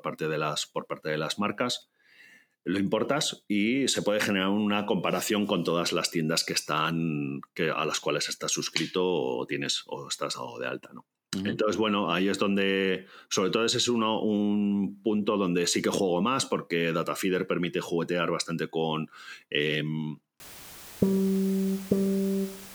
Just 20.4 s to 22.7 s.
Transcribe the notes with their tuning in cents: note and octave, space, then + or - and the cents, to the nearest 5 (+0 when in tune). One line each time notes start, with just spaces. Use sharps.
G3 -30
G3 -10